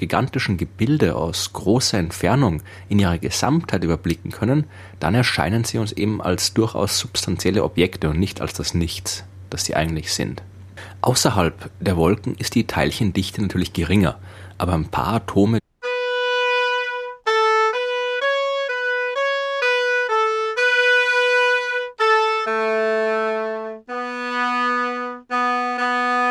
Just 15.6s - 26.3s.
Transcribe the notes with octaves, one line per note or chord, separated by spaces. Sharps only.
B4
A4
B4
C#5
B4
C#5
B4
A4
B4
A4
A3
B3
B3
B3